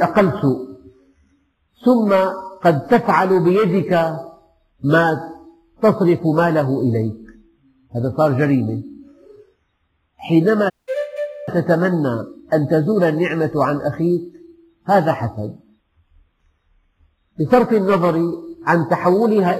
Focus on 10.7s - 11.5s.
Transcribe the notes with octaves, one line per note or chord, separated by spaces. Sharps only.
C5
D5
D5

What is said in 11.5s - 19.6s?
تتمنى أن تزول النعمة عن أخيك هذا حسد. بصرف النظر عن تحولها